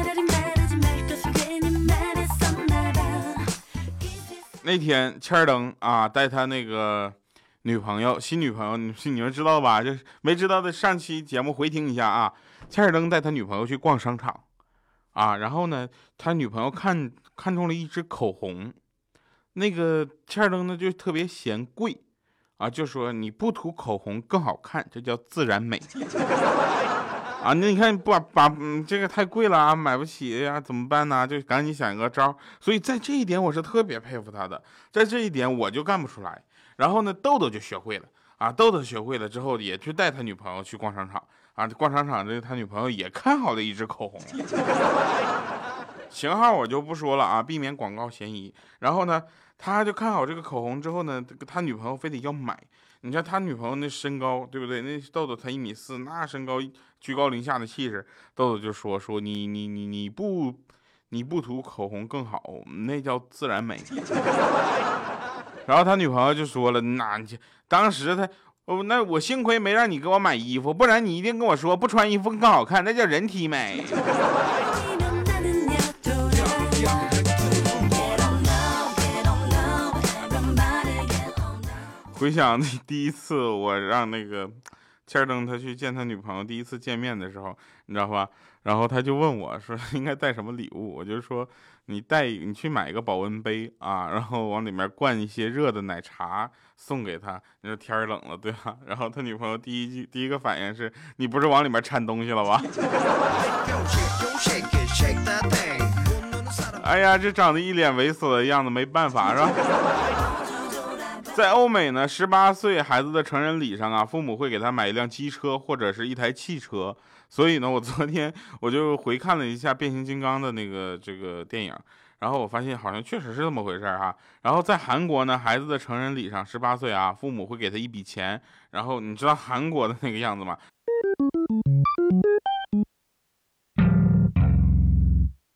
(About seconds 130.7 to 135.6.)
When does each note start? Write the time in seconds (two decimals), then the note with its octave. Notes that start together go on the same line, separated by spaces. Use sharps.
130.88 A#4
131.04 G4
131.20 C#4
131.34 E4
131.50 A3
131.66 C#3
131.85 D6
131.98 F4
132.10 F#3
132.24 G#4
132.46 G5
132.73 G#3
133.78 D1 F3 G3
134.36 C2 F2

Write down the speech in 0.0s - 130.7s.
那天千儿登啊带他那个女朋友新女朋友，你你们知道吧？就没知道的上期节目回听一下啊。千儿登带他女朋友去逛商场。啊，然后呢，他女朋友看看中了一支口红，那个欠儿登呢就特别嫌贵，啊，就说你不涂口红更好看，这叫自然美。啊，那你看不把这个太贵了啊，买不起呀，怎么办呢？就赶紧想一个招。所以在这一点我是特别佩服他的，在这一点我就干不出来。然后呢，豆豆就学会了。啊，豆豆学会了之后，也去带他女朋友去逛商场。啊，逛商场，这他女朋友也看好了一支口红。型号我就不说了啊，避免广告嫌疑。然后呢，他就看好这个口红之后呢，他女朋友非得要买。你看他女朋友那身高，对不对？那豆豆才一米四，那身高居高临下的气势，豆豆就说说你你你你不你不涂口红更好，那叫自然美。然后他女朋友就说了，那你当时他哦，那我幸亏没让你给我买衣服，不然你一定跟我说不穿衣服更好看，那叫人体美。回想那第一次我让那个千登他去见他女朋友第一次见面的时候，你知道吧？然后他就问我说 应该带什么礼物？我就说你带你去买一个保温杯啊， 然后往里面灌一些热的奶茶送给他。你说天冷了，对吧？然后他女朋友第一句第一个反应是你不是往里面掺东西了吧？哎呀，这长得一脸猥琐的样子，没办法是吧？在欧美呢，十八岁孩子的成人礼上啊，父母会给他买一辆机车或者是一台汽车。所以呢，我昨天 我就回看了一下变形金刚的那个这个电影，然后我发现好像确实是这么回事哈。然后在韩国呢，孩子的成人礼上，十八岁啊，父母会给他一笔钱。然后你知道韩国的那个样子吗？